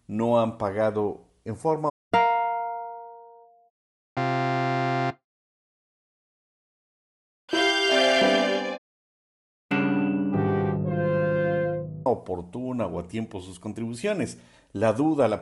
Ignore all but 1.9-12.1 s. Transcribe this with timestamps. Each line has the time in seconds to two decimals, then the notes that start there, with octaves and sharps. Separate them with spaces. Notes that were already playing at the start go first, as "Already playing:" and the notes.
2.13 A#4 F5
4.17 C3 F4
7.53 E4 G4 F5 G6
7.89 C4 D5 E5 G#5
8.21 G3 B3 D4
9.71 G2 C#3 D4 F#5
10.33 B1 G#2 D#3 F3 F#4 G4
10.86 F4 C5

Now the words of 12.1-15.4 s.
oportuna o a tiempo sus contribuciones. La duda, la